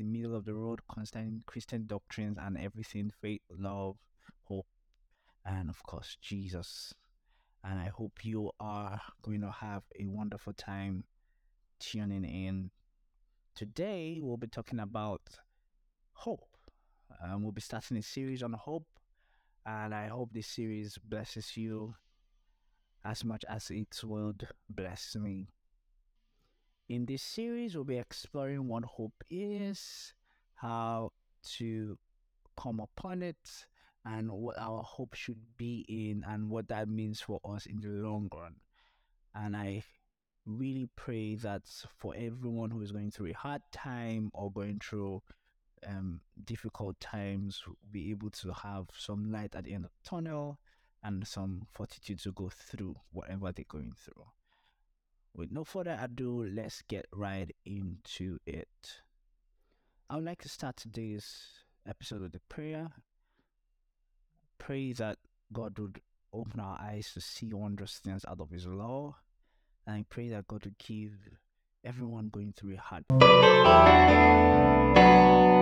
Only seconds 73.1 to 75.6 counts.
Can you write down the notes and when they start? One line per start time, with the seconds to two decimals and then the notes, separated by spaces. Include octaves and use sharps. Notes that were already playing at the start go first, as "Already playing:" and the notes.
Already playing: C3
73.21 F#3 B4 D5
73.42 A4 C5
73.65 E2 E4 G4
73.86 D4 F#4
74.08 A3 B3 D4
74.53 C2
74.96 F#3 B3 D4